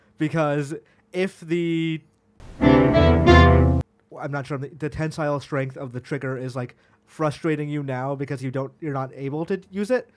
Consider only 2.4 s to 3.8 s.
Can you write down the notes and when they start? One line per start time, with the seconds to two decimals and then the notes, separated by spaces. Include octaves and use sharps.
2.61 D2 C3 E3 D4
2.94 E2 D3 E4
3.27 E2 C3 E3 F4